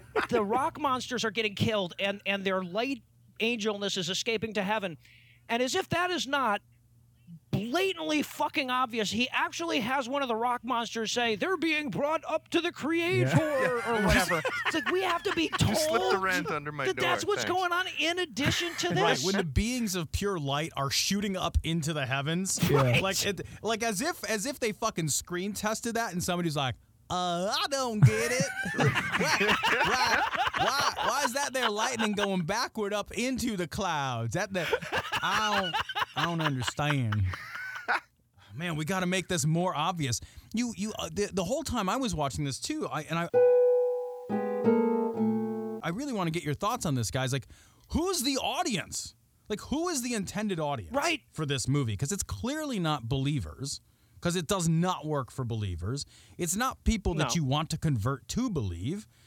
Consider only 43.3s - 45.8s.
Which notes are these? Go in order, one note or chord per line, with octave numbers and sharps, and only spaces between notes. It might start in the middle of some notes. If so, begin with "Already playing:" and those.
B4 G5 G#5
G#3 B3 G4
G#3 A#3 A4
A#2 A3